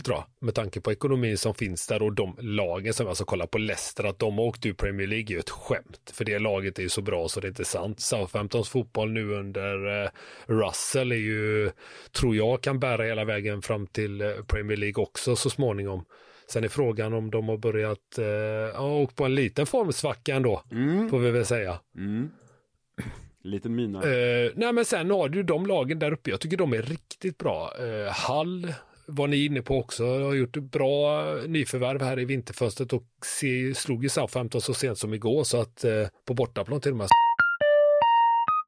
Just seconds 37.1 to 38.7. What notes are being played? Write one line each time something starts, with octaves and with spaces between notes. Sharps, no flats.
A#5
F6
D5
A#5
D#6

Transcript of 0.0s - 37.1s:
tror jag. Med tanke på ekonomin som finns där och de lagen som, alltså kolla på Leicester, att de åkte ur Premier League är ju ett skämt. För det laget är ju så bra så det är inte sant. Southamptons fotboll nu under eh, Russell är ju, tror jag, kan bära hela vägen fram till eh, Premier League också så småningom. Sen är frågan om de har börjat, eh, ja, åkt på en liten formsvacka ändå, mm. får vi väl säga. Mm. Liten mina. Uh, nej men sen har du de lagen där uppe. Jag tycker de är riktigt bra. Uh, Hall var ni inne på också. Har gjort bra nyförvärv här i vinterfönstret och se, slog ju Southampton så sent som igår så att uh, på bortaplan till och med.